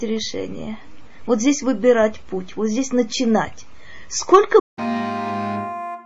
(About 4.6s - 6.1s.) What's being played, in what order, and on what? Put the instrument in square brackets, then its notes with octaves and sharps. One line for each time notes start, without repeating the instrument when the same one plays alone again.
[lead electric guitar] G#2 D#5 [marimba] A#3 [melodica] F4 [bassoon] G4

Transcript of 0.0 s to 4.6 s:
решение, вот здесь выбирать путь, вот здесь начинать. Сколько